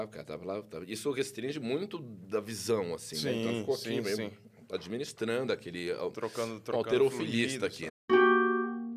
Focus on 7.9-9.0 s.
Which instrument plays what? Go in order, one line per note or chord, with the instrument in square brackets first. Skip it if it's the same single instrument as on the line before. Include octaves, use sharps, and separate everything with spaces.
[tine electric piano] A#3 [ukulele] F#4 G4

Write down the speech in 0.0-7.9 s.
Isso restringe muito da visão, assim, né? Sim, Então ficou aqui sim, meio sim. administrando aquele. Trocando- um trocando alterofilista aqui, tá.